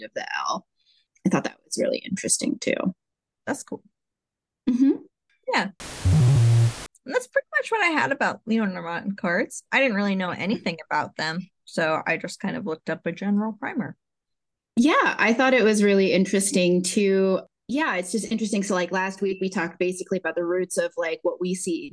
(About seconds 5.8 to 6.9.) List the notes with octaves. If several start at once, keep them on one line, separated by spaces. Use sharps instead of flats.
F#2
D#3
B2
C#3
A#2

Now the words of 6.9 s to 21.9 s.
and that's pretty much what I had about Lenormand cards. I didn't really know anything about them, so I just kind of looked up a general primer. Yeah, I thought it was really interesting to yeah, it's just interesting. So, like last week, we talked basically about the roots of like what we see